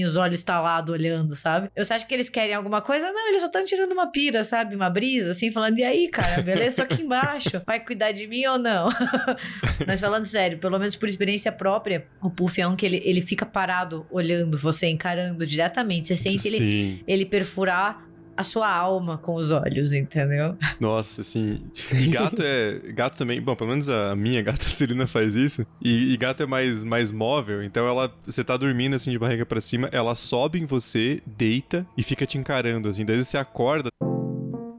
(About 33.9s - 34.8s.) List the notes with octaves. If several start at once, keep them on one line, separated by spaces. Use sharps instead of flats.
C3 D#3 F3 A3 C4
A#3